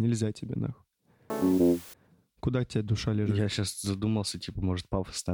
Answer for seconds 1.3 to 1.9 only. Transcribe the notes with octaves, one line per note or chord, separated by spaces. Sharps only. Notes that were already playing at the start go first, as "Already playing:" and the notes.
Already playing: D2 C#3 E3 A3
F#2
F2